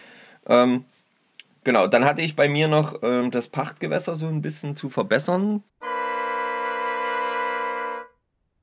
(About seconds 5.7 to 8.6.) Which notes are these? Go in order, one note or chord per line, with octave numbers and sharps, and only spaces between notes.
A#3 D4 B4 C5 B5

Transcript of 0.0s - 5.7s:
Ähm, genau, dann hatte ich bei mir noch ähm, das Pachtgewässer so ein bisschen zu verbessern.